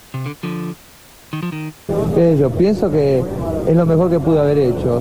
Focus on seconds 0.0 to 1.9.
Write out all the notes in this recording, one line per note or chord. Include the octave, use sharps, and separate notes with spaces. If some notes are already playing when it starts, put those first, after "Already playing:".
C3
D3
D3 F3
D#3
F3
D#3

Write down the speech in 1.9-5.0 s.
yo pienso que es lo mejor que pude haber hecho.